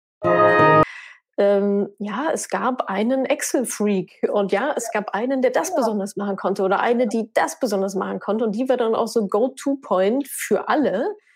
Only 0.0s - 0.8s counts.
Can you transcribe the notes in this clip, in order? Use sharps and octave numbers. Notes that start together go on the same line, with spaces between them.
F3 D#4 G#4 D#5
D#3